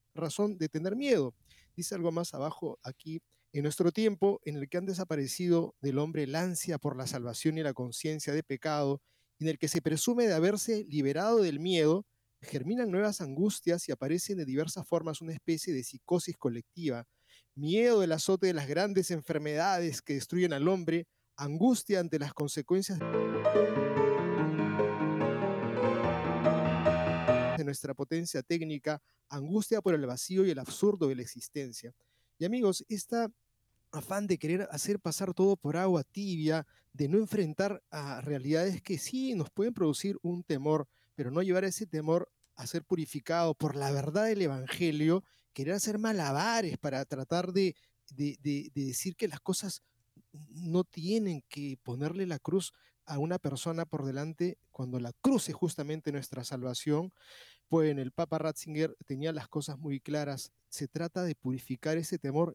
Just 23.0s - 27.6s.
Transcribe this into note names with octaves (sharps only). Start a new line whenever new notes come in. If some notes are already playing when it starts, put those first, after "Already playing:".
Already playing: A2 E3 G3 C5
A3 B4
A2
D#5
G#3 D5
C#3
C#3 A4
F3
D#3
G#2
G#3 C5
D#3
A#2 C#5
G3
A#2
B4
A#2 C5
C#5
E2 D5
E3
E3 D#5
E2
E2 D#5
E2
B2 D#5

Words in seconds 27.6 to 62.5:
de nuestra potencia técnica, angustia por el vacío y el absurdo de la existencia. Y amigos, esta afán de querer hacer pasar todo por agua tibia, de no enfrentar a realidades que sí nos pueden producir un temor, pero no llevar ese temor a ser purificado por la verdad del Evangelio, querer hacer malabares para tratar de, de, de, de decir que las cosas no tienen que ponerle la cruz a una persona por delante cuando la cruz es justamente nuestra salvación, pues el Papa Ratzinger tenía las cosas muy claras se trata de purificar ese temor